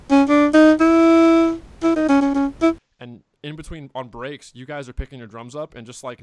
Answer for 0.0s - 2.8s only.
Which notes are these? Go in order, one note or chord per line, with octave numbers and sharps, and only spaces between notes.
C#4
D4
D#4
E4
E4
D#4
C#4
C#4
C#4
E4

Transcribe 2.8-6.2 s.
and in between on breaks, you guys are picking your drums up and just like